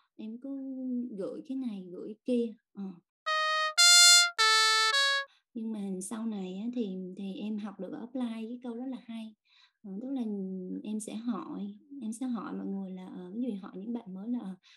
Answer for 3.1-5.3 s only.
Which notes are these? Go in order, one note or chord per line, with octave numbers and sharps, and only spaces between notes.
D#5
F5
A4
C#5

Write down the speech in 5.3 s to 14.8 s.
nhưng mà sau này á, thì thì em học được apply cái câu rất là hay. Ờ, tức là em sẽ hỏi em sẽ hỏi mọi người là uh, ví dụ hỏi những bạn mới là